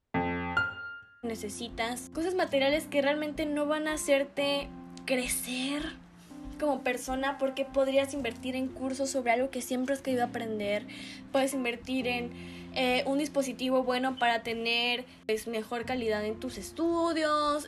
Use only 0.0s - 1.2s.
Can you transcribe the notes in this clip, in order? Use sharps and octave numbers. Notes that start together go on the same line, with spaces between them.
F2
F6